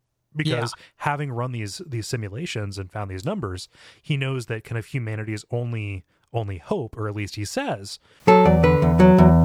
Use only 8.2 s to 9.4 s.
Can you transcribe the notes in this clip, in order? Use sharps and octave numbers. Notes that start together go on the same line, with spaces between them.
F#3 A4
E2 D5
D3 B4
E2
F#3
E2